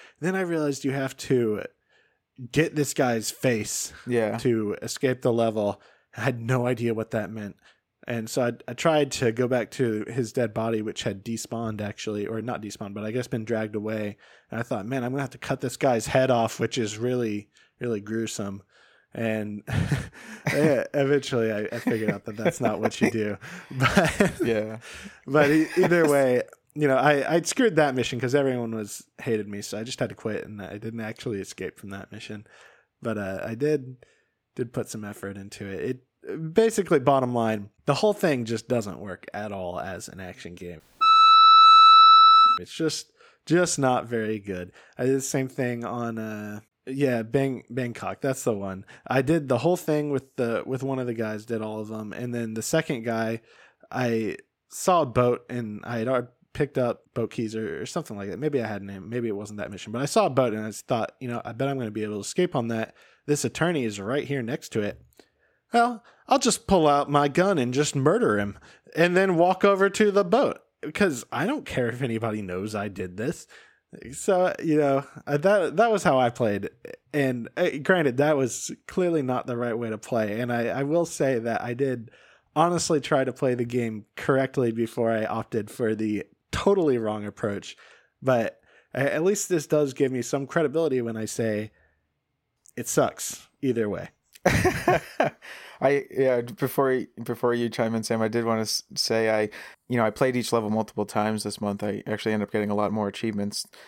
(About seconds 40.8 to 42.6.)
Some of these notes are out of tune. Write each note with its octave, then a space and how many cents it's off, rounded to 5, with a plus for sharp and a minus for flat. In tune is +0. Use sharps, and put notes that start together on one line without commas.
E6 -5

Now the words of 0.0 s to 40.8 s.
then I realized you have to get this guy's face yeah. to escape the level. I had no idea what that meant. And so I, I, tried to go back to his dead body, which had despawned actually, or not despawned, but I guess been dragged away. And I thought, man, I'm gonna have to cut this guy's head off, which is really, really gruesome. And eventually, I, I, figured out that that's not what you do. But yeah, but either way, you know, I I screwed that mission because everyone was hated me, so I just had to quit, and I didn't actually escape from that mission. But uh, I did did put some effort into it. It basically bottom line the whole thing just doesn't work at all as an action game.